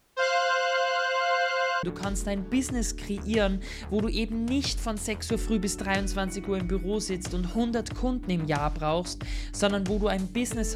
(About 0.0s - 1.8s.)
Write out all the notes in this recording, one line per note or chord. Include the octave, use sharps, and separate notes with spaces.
C5 F5 F#6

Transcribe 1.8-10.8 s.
Du kannst ein Business kreieren, wo du eben nicht von 6 Uhr früh bis 23 Uhr im Büro sitzt und 100 Kunden im Jahr brauchst, sondern wo du ein Business